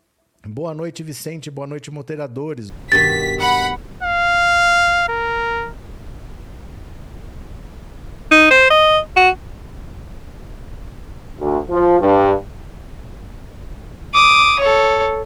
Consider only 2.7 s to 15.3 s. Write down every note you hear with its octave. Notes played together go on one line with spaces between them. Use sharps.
G2 B2 D#3 A6 B6
F#5 B5
F5
A#4
D#4
C5
D#5
F#4
D2
F3
G2
D6 D#6
A4 C#5